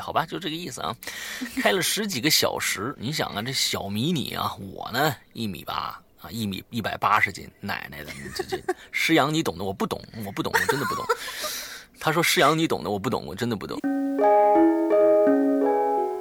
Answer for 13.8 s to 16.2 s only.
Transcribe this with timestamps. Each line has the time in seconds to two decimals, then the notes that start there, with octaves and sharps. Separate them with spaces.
13.84 C#4
14.19 G#4 D#5 G#5
14.55 E4
14.90 G#4 D#5
15.27 C#4
15.61 G#4 B4 E5 G#5
15.97 F#4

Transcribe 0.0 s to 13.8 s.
好吧，就这个意思啊。开了十几个小时，你想啊，这小迷你啊，我呢一米八啊，一米一百八十斤，奶奶的，这这 师阳你懂的，我不懂，我不懂，我真的不懂。他说：“师阳，你懂的，我不懂，我真的不懂。